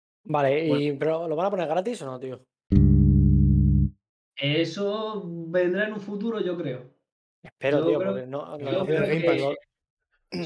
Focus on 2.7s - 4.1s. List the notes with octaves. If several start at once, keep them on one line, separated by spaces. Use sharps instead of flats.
C#2 G2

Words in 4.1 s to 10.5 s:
Eso vendrá en un futuro, yo creo. Espero, Yo tío, creo- porque no, no- yo creo que- Pass.